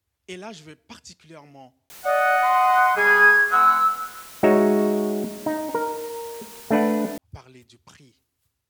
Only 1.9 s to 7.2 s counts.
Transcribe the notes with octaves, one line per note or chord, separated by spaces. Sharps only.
D5 D#5 F#5
C6
B2 G3 G#4 G#6
G#3 B3 F#5 E6
G#3 D#4 F#4 C#5 E5
D#4
A#4
A3 D4 B4 F#5